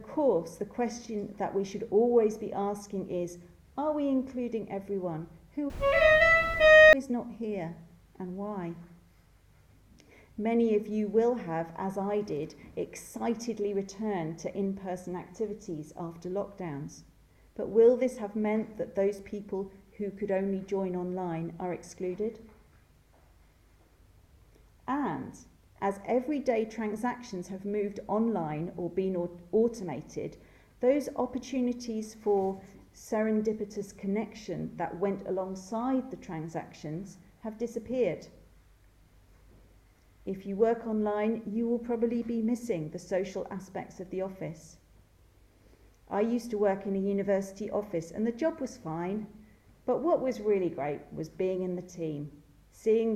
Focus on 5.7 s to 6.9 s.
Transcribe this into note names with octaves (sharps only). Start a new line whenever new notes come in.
C#5
E5
D#5
E5
E5
D#5